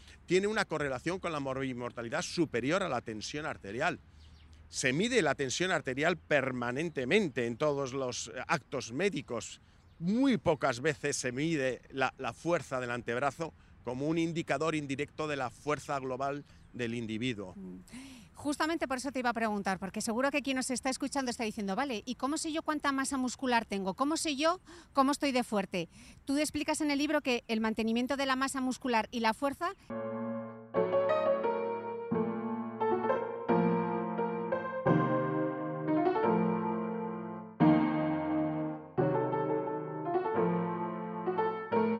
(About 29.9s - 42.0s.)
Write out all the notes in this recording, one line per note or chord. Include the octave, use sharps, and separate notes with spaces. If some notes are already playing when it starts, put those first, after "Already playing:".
Already playing: A#2 A3 C#5
A2 F#3 A3 C#5
C#5
D#5
C#5
A#4
A#2 A3
A4
F#4
A4
C5
A#4
A2 F3 A#3 A#4
A#4
C5
C3 D#3 A#3 C5
D#4
F4
F#4
A4
A2 F3 A3 A#4
F2 D#3 A#3 D#4
C3 D#3 F#3 F#4
A4
A4
A4
A4
F4
F#4
A4
A2 F3 A3 A#4
F#4
A4
A2 A3 A#4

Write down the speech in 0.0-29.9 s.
tiene una correlación con la mortalidad superior a la tensión arterial. Se mide la tensión arterial permanentemente en todos los actos médicos muy pocas veces se mide la, fuerza del antebrazo como un indicador indirecto de la fuerza global del individuo. Justamente por eso te iba a preguntar, porque seguro que quien nos está escuchando está diciendo, vale, ¿y cómo sé yo cuánta masa muscular tengo? ¿Cómo sé yo cómo estoy de fuerte? Tú explicas en el libro que el mantenimiento de la masa muscular y la fuerza